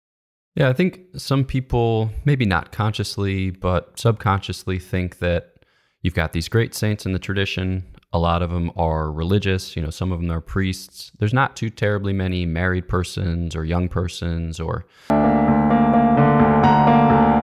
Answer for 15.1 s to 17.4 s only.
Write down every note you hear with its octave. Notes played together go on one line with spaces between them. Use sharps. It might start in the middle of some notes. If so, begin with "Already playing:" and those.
Already playing: D2 D4 E5
A#3
D2
A#3
A#3
D3
D2
D2 F#5 A#5
A#3
D2